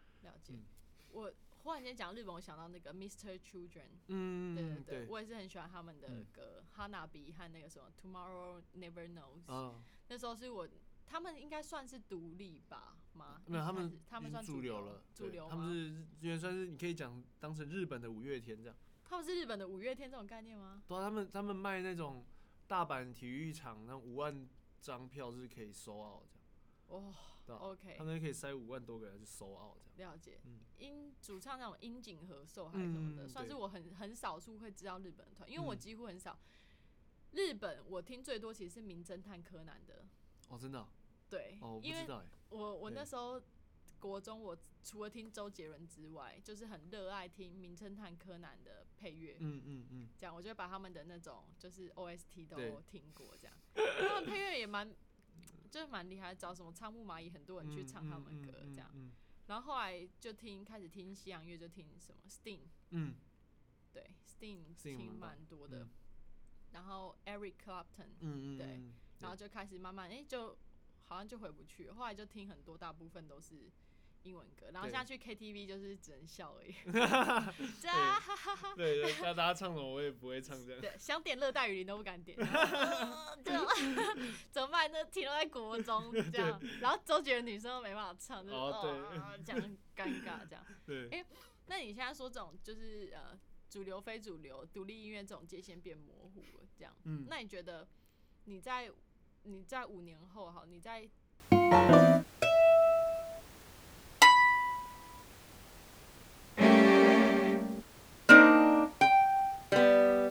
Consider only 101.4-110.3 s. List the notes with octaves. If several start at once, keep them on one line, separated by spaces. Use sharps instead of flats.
F4 C#7
F#1 C#5 F5 A5 A#5
E3 B3 C4 D#4 D5 E5
E5
B5
G3 A3 A#3 C#4 G4
A#3 C4 D4 D#4
G5
G3 B3